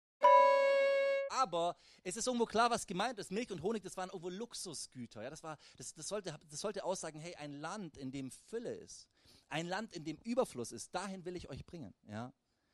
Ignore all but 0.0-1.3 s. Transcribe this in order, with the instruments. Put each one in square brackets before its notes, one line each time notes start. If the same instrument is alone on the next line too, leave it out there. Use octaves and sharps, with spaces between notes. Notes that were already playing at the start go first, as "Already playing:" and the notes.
[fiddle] C#5 [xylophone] D5 B5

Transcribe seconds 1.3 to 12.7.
Aber es ist irgendwo klar, was gemeint ist. Milch und Honig, das waren irgendwo Luxusgüter, ja, das war, das, das sollte, das sollte aussagen, hey, ein Land, in dem Fülle ist, ein Land, in dem Überfluss ist, dahin will ich euch bringen, ja.